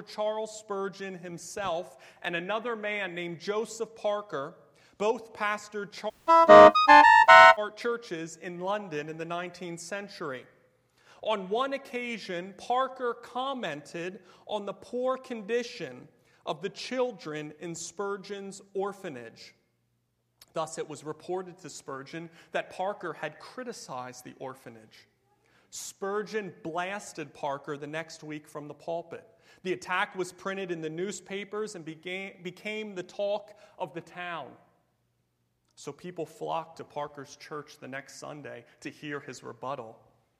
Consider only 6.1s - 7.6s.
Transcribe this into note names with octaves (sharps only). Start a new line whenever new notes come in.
E4 E5
G#3 A#3 D#4 D#5
D#6
D4 G#5 A5 C6
A5 A#5
E5 F#5 A#5 C6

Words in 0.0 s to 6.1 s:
Charles Spurgeon himself, and another man named Joseph Parker both pastored